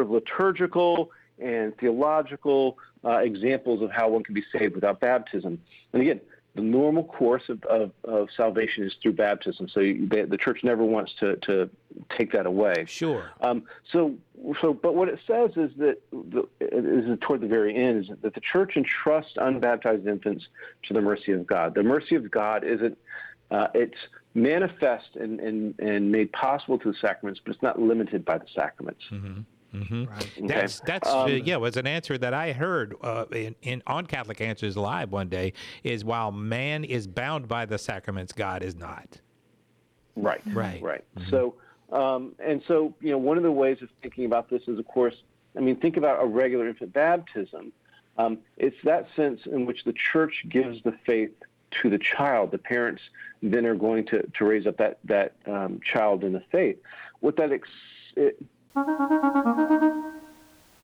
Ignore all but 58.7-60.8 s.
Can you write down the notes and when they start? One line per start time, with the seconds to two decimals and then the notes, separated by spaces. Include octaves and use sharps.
58.76 C#4
58.87 D#4
58.99 C#4
59.10 D#4
59.23 C#4
59.35 C#4
59.45 A#3
59.58 D#4
59.70 D#4
59.82 D#4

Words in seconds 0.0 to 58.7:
of liturgical and theological uh, examples of how one can be saved without baptism. And again, the normal course of, of, of salvation is through baptism. So you, the, the church never wants to, to take that away. Sure. Um, so, so, but what it says is that the, is toward the very end is that the church entrusts unbaptized infants to the mercy of God. The mercy of God isn't. Uh, it's manifest and, and, and made possible to the sacraments, but it's not limited by the sacraments. Mm-hmm. Mm-hmm. Right. Okay. That's that's um, uh, yeah was an answer that I heard uh, in, in on Catholic Answers Live one day is while man is bound by the sacraments, God is not. Right. Right. Right. Mm-hmm. So um, and so you know one of the ways of thinking about this is of course I mean think about a regular infant baptism. Um, it's that sense in which the church gives the faith to the child. The parents then are going to, to raise up that that um, child in the faith. What that ex- it,